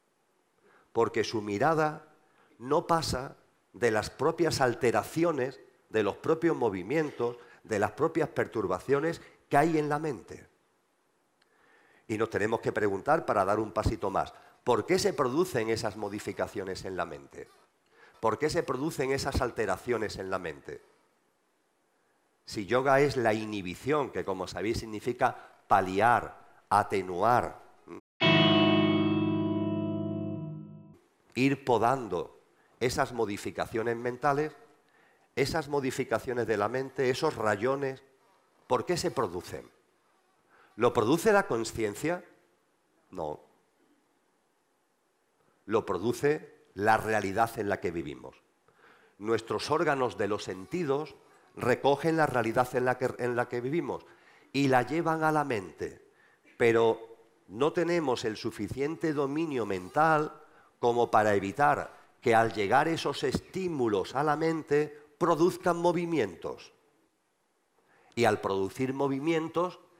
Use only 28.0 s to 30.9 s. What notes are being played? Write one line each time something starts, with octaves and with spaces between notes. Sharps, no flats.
G#2 D#3 F3 E4 F#4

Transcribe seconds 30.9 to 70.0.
ir podando esas modificaciones mentales, esas modificaciones de la mente, esos rayones, ¿por qué se producen? ¿Lo produce la conciencia? No. Lo produce la realidad en la que vivimos. Nuestros órganos de los sentidos recogen la realidad en la que, en la que vivimos y la llevan a la mente, pero no tenemos el suficiente dominio mental como para evitar que al llegar esos estímulos a la mente produzcan movimientos. Y al producir movimientos,